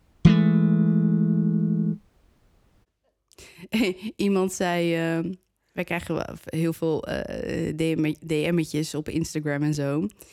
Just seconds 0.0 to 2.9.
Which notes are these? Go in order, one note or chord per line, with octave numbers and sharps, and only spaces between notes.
E3 G#3 A3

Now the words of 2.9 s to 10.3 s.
Iemand zei, eh, wij krijgen wel heel veel eh, DM DM'tjes op Instagram en zo.